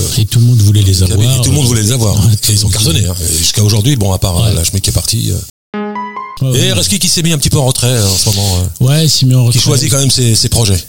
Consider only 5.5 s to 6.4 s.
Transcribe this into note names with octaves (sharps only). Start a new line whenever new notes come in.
G#3
B5
C6